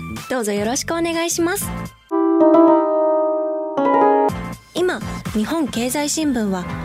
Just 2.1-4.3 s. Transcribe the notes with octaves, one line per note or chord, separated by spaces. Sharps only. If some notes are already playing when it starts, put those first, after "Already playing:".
Already playing: E4 G4
D#4
E4
D#4
C#4
B4
A#4
G#4